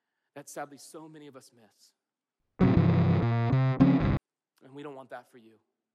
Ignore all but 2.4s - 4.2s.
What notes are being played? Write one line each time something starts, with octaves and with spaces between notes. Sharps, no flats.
A2 C3 F#3
G2 C3 E3 F3
A#2
C3
C#3 F3 C4 C#4
G1 C2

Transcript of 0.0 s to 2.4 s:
that sadly so many of us miss.